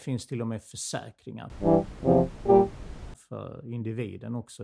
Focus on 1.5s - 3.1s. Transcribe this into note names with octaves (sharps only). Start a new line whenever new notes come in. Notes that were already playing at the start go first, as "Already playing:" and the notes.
G2 E3 G3
E2 C3 F3
A#2 G3 G4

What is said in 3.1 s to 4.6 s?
för individen också